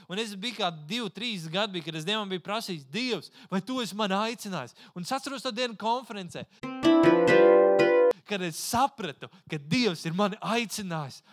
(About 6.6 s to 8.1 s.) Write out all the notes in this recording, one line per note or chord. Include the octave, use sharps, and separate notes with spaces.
C4
D4 E4
F3 B4
G3 F4 B4 C5
F4 B4